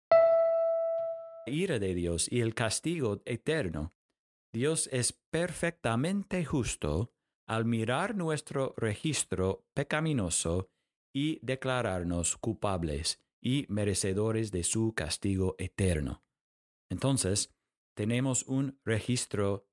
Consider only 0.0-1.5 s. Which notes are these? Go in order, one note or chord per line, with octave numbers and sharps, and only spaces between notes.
E5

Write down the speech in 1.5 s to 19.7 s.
ira de Dios y el castigo eterno. Dios es perfectamente justo al mirar nuestro registro pecaminoso y declararnos culpables y merecedores de su castigo eterno. Entonces, tenemos un registro